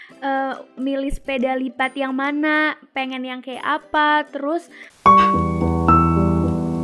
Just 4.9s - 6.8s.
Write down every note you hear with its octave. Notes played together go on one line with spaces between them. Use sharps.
G3 C#6
E2
E2
E2 E6
G3
E2